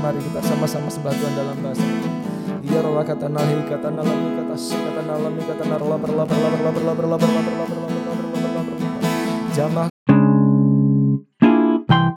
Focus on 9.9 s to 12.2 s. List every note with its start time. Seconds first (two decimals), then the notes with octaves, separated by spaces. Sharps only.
10.09 C#3 G#3 D4
11.42 A#3 D4 E4 F4 G#4
11.89 C2 E3 G5 C6